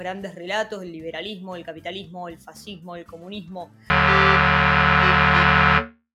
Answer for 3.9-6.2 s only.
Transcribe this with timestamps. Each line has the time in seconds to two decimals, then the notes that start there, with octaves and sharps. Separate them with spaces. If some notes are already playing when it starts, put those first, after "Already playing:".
Already playing: D#2 D3 F#3
4.06 G4
5.01 F#4
5.33 F4